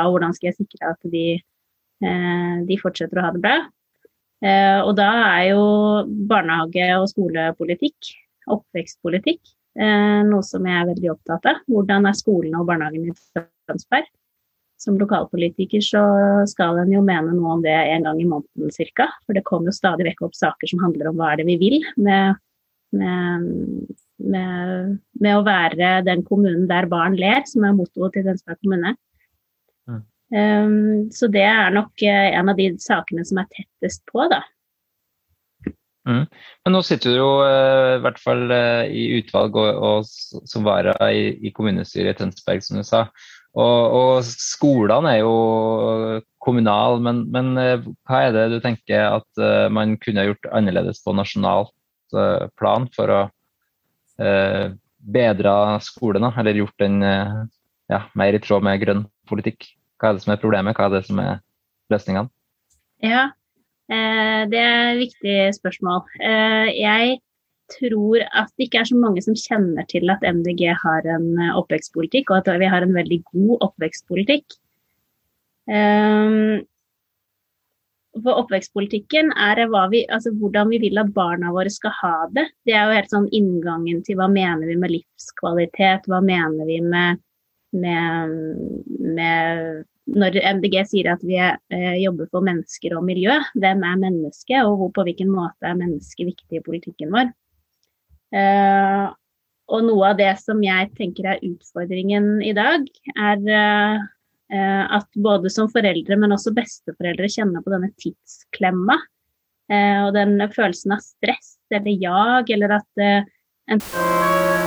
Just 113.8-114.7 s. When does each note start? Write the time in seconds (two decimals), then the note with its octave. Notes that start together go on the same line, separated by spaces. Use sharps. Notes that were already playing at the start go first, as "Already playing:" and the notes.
113.92 F3 G#3 C#4 E4 C5
114.22 C#5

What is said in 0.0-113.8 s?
og hvordan skal jeg sikre at de, eh, de fortsetter å ha det bra? Eh, og da er jo barnehage- og skolepolitikk, oppvekstpolitikk, eh, noe som jeg er veldig opptatt av. Hvordan er skolene og barnehagen i Tønsberg? Som lokalpolitiker så skal en jo mene noe om det en gang i måneden ca. For det kommer jo stadig vekk opp saker som handler om hva er det vi vil med, med, med, med å være den kommunen der barn ler, som er mottoet til Tønsberg kommune. Mm. Um, så det er nok uh, en av de sakene som er tettest på, da. Mm. Men nå sitter du jo uh, i hvert fall uh, i utvalg og, og som vara i, i, kommunestyret i Tønsberg, som du sa. Og, og skolene er jo kommunale, men, men uh, hva er det du tenker at man kunne gjort annerledes på nasjonalt plan for å bedre skolen, eller gjort den ja, mer i tråd med grønn politikk? Hva er det som er problemet, hva er det som er løsningene? Ja, Eh, det er et viktig spørsmål. Eh, jeg tror at det ikke er så mange som kjenner til at MDG har en eh, oppvekstpolitikk, og at vi har en veldig god oppvekstpolitikk. For oppvekstpolitikken er vi, altså hvordan vi vil at barna våre skal ha det. Det er jo helt sånn inngangen til hva mener vi med livskvalitet, hva mener vi med, med, med når MDG sier at vi eh, jobber for mennesker og miljø, hvem er menneske, og på hvilken måte er mennesket viktig i politikken vår? Eh, og noe av det som jeg tenker er utfordringen i dag, er eh, at både som foreldre, men også besteforeldre kjenner på denne tidsklemma. Eh, og den følelsen av stress eller jag, eller at eh, en